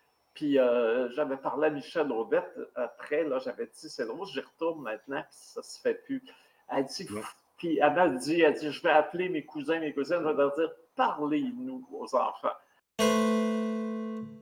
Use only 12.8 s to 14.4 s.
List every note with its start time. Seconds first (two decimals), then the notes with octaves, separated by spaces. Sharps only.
12.99 A3 B4 C5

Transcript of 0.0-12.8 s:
Puis euh, j'avais parlé à Michel Audette après, là, j'avais dit, c'est drôle, j'y retourne maintenant, puis ça se fait plus. Elle dit, puis elle dit, elle dit, je vais appeler mes cousins, mes cousines, je vais leur dire, parlez-nous aux enfants.